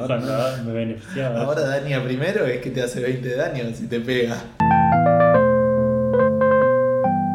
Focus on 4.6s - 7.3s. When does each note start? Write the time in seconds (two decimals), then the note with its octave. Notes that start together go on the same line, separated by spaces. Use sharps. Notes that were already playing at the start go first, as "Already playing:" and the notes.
Already playing: F2 C3 E3 A3 A5
4.71 G5
4.92 A2 E3 B3 F5
5.06 D5
5.20 D5
5.34 E2 B2 A3 C5
5.77 E2 B2 A3
6.14 B4
6.19 G2 D3 A3 C5
6.41 C5
6.51 C5
6.62 B2 B3 C5
7.04 G2 E3 G3 B3 G5